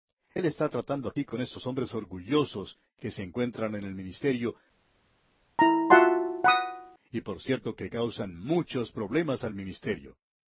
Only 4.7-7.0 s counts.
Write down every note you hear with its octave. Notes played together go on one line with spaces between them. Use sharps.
E4 A#5
F4 F#4 E5 F#5 A5 C6
F#5 B5 D#6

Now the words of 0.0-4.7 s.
Él está tratando aquí con estos hombres orgullosos que se encuentran en el ministerio